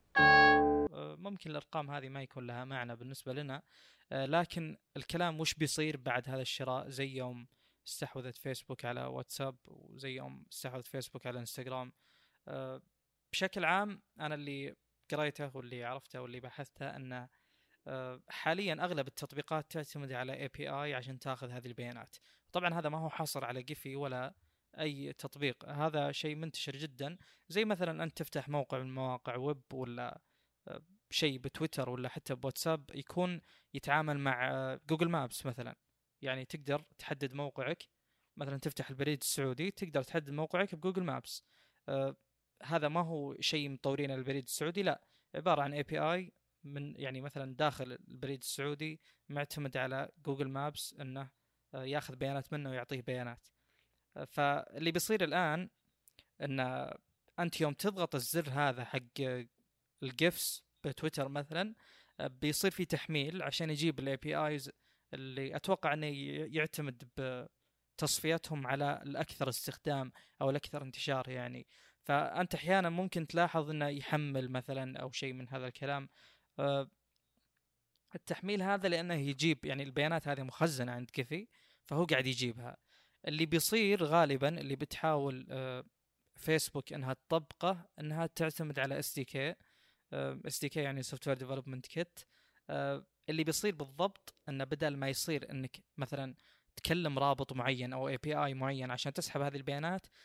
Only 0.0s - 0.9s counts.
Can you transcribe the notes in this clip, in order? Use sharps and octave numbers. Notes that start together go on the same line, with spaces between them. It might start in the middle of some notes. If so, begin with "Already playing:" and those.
D2 C#5 G5